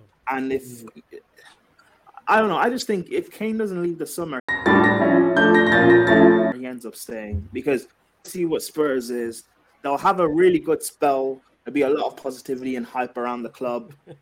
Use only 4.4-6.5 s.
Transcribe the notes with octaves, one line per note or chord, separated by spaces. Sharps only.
A#6
A2 G3 D4 A6
A#6
F3 C#4 E4
F3 A3 D4 G6
A#6
A#6
A#2 F3 C#4 F4 A6
A#6
F3 A3 C#4 E4 A6